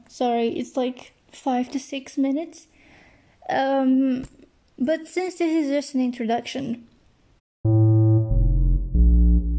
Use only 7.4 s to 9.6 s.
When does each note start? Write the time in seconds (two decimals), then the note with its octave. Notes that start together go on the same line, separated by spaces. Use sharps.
7.65 A2
8.30 F1
8.94 A#1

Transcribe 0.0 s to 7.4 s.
Sorry, it's like five to six minutes. Um, but since this is just an introduction,